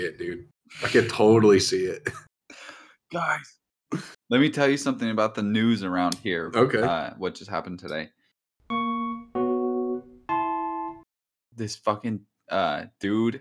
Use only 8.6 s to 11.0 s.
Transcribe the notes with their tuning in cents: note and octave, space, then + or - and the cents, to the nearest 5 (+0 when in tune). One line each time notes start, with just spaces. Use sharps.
A#3 +5 C#6 +5
B3 +0 F#4 +0 C#5 +0
E4 +0 A5 -20 C6 +0